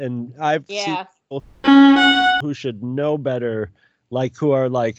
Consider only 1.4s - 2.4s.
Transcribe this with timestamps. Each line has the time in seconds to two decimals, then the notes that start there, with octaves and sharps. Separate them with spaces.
1.64 C#4
1.98 F#5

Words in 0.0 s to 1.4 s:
and i've seen people